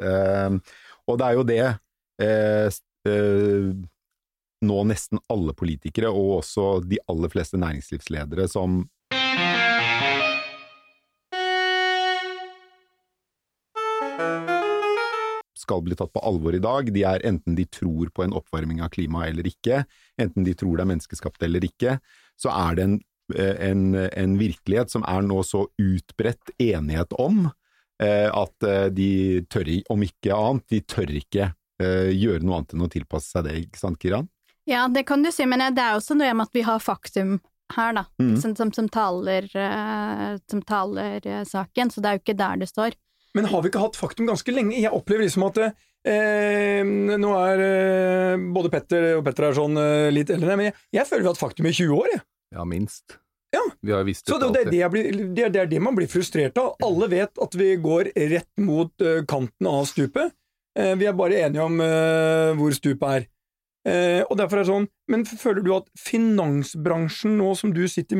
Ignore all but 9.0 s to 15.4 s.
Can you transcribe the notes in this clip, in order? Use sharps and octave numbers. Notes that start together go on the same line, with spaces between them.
C4
F3
A#3
A#2
C#3
D#5
F#4
A4
C#4
E3
F4
G#4
G#4
A#4
A4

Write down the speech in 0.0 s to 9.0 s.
Eh, og det er jo det eh, nå nesten alle politikere, og også de aller fleste næringslivsledere som